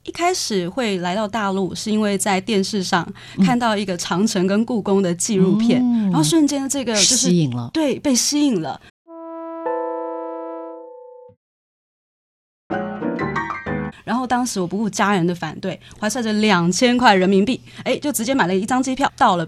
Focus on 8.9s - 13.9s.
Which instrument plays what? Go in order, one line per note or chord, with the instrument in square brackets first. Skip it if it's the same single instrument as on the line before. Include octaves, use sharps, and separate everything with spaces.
[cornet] E4
[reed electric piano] B4 C5 A5
[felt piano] A#1 G#3 C#5 F#5 G5 F#6
F3 A#3 B3 C#4 D4 E4
D2 G3 A#3 C6 A6 B6
A#5 C#6 D6 G6 A#6 B6
D6 C7
D#2 G#3 B3 B4 A6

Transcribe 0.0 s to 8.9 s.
一开始会来到大陆，是因为在电视上看到一个长城跟故宫的纪录片，嗯、然后瞬间这个就是吸引了，对，被吸引了。